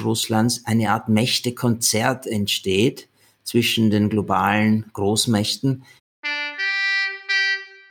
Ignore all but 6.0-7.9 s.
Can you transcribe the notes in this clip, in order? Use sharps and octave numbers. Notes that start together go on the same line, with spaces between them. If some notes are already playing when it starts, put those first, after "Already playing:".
D4
G4
G4